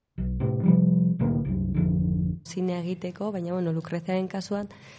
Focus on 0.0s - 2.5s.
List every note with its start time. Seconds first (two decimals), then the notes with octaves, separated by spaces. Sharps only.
0.18 B1
0.40 A2 C3
0.63 C3 F3 G3
1.19 C2 A2 D3 A#3
1.45 C2 F#2
1.74 G#1 F2 D3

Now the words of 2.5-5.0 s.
zine egiteko, baina, bueno, Lukreziaren kasuan,